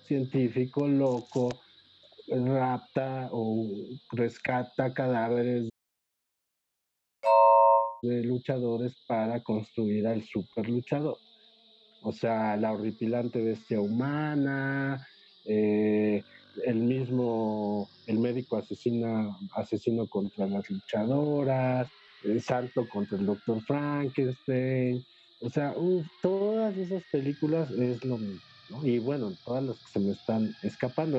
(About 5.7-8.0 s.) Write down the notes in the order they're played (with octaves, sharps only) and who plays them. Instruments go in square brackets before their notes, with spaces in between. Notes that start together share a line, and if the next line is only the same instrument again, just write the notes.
[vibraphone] C#5 E5 A#5 C6